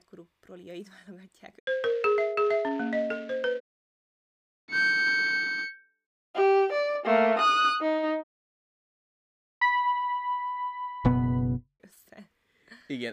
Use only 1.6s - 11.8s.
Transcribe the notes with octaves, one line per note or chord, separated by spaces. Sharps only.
C5
A#4
G#4
E5
G#4
E5
C#4
A#3
D#5
A4
C5
B4
G6 C#7
G4
D5
A3 A#3
D#6 F#6
D#4
B5
F#1 B2 B3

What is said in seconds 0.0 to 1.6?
koruk proliait válogatják